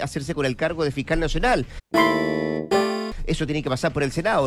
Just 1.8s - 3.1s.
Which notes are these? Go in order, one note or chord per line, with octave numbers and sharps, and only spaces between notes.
D#2 A3 E4 B5 C6 D6
A3 F4 G4 D5